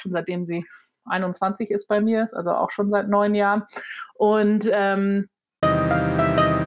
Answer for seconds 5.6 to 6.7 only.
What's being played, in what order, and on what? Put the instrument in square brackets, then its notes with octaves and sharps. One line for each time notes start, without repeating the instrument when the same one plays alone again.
[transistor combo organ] E2 C3 D#3 G3 [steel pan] D#5
[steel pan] F5
E5
D#5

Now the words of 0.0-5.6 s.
schon seitdem sie 21 ist bei mir, ist also auch schon seit neun Jahren. Und ähm,